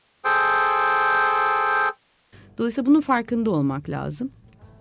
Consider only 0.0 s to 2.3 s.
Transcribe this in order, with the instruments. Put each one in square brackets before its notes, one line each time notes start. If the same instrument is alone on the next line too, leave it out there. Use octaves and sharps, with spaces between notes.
[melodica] G#4 A4 C5 G5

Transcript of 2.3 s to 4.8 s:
Dolayısıyla bunun farkında olmak lazım.